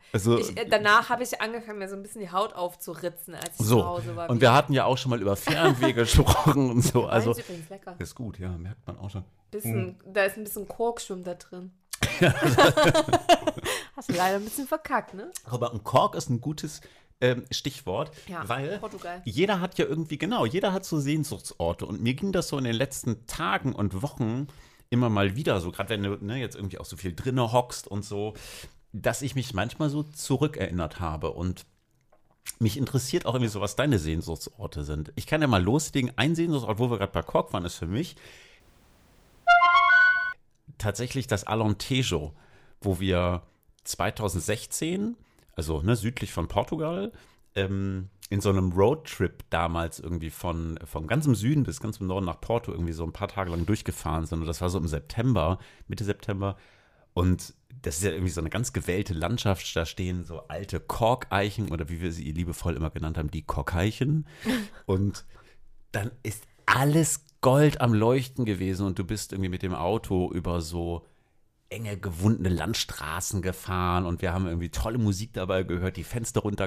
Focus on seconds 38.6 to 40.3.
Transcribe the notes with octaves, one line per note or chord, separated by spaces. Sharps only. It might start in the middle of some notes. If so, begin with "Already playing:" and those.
F5
C6
C#6
F#6